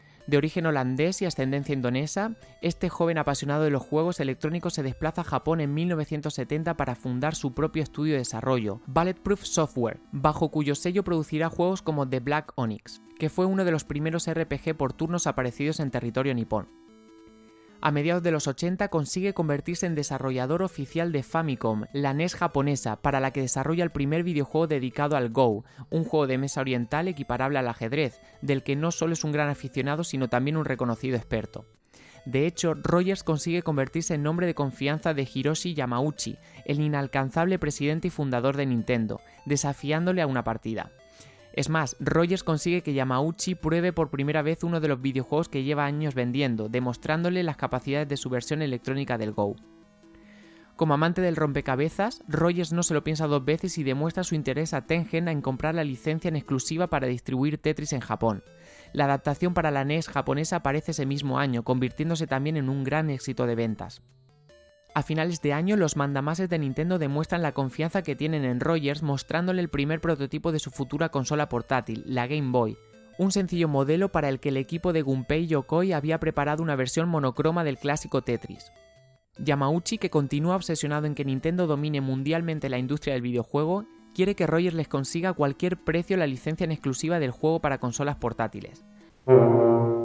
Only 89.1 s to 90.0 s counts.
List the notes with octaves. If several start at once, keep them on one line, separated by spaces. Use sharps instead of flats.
C3
A#2
A#2